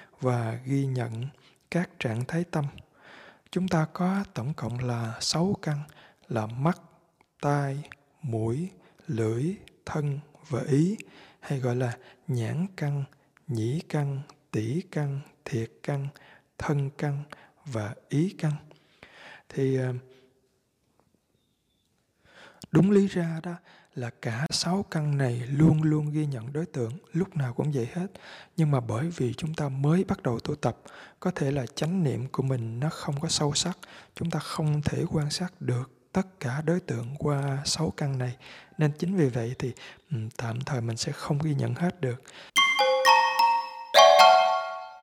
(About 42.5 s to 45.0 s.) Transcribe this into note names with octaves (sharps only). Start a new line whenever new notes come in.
C#6 C7 G7
C5 G#5
A5 A#5 C#6 A#6
A#5
C#5 D5 E5 F#5 G#5 C#6
E5 F#5 A5 C#6 F6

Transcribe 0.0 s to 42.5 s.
và ghi nhận các trạng thái tâm. Chúng ta có tổng cộng là sáu căn là mắt tai mũi lưỡi thân và ý, hay gọi là nhãn căn, nhĩ căn, tỷ căn, thiệt căn, thân căn và ý căn. Thì ờ, đúng lý ra đó là cả sáu căn này luôn luôn ghi nhận đối tượng, lúc nào cũng vậy hết. Nhưng mà bởi vì chúng ta mới bắt đầu tu tập, có thể là chánh niệm của mình nó không có sâu sắc, chúng ta không thể quan sát được tất cả đối tượng qua sáu căn này. Nên chính vì vậy thì ừ, tạm thời mình sẽ không ghi nhận hết được.